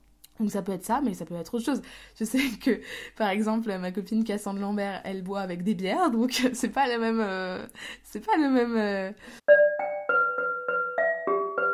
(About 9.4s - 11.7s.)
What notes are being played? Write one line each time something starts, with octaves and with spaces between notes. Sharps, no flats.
D5
G5
B4
B4
B4
E5
G4
B4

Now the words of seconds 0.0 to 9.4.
Donc ça peut être ça, mais ça peut être autre chose. Je sais que, par exemple, ma copine Cassandre Lambert, elle boit avec des bières, donc c'est pas la même, euh, c'est pas le même, euh,